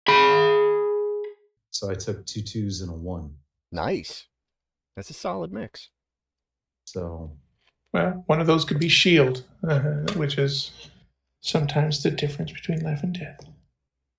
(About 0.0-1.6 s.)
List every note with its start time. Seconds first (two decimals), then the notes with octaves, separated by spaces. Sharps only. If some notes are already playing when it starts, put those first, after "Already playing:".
0.08 G#4 B5